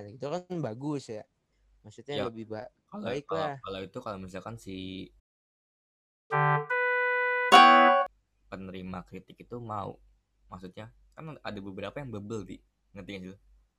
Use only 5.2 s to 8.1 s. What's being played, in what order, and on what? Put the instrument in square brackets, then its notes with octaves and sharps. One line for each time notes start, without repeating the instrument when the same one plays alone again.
[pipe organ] D3 G4
B4
[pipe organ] B3 E4 [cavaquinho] C#5 F#5 G5